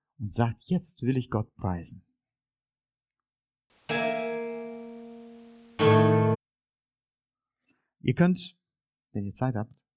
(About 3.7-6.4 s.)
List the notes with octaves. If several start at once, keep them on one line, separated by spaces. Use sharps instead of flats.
A#3 E5 G#5
A2 D#3 A3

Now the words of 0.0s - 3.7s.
und sagt, jetzt will ich Gott preisen.